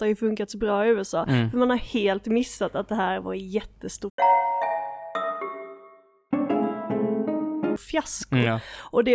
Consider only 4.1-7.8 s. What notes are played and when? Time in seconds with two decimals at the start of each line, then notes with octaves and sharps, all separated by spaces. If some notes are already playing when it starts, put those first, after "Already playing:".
4.18 C#5 F5 F#5 A#5
4.62 E5 G#5
5.15 E5 D#6 E6
5.41 G4
6.33 C4 D4 C#5
6.50 G#3 A3 E4 G#4 E5 F5
6.63 E4
6.90 G#3 A3 C4
7.27 D#4
7.63 G#3 D4 D#4 F4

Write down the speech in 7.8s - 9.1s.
fiasko. Ja. Och det